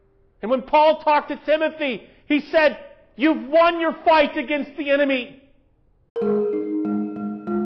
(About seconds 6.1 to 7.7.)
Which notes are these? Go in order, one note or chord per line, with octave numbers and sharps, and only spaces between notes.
A#4
G#3 G#4
D#4
G#3
G#3
G#3 F4